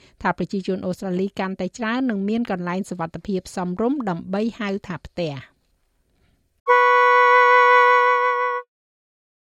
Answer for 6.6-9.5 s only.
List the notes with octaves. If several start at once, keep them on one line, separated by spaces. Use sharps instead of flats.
B4 C#6